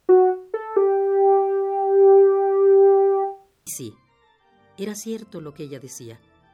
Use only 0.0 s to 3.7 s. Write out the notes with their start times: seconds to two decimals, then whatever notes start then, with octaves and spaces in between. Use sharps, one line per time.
0.09 F#4
0.54 A4
0.76 G4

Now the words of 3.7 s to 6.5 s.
sí, era cierto lo que ella decía.